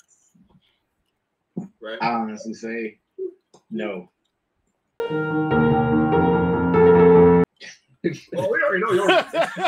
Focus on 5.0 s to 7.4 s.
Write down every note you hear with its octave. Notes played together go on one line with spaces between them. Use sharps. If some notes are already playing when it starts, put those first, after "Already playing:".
Already playing: A#4
D#3
D#3
D#2 A#4
D#2
D#3
F2 A#4
F2
F2
F2 A4
A#4
F2 A4
F2